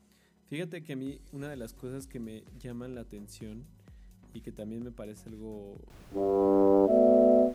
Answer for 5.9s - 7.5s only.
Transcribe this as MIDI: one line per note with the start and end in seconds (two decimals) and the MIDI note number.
6.14 6.85 43
6.87 7.47 57
6.87 7.47 59
6.87 7.47 66
6.87 7.47 74
6.87 7.47 76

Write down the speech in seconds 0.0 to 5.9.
Fíjate que a mí una de las cosas que me llaman la atención y que también me parece algo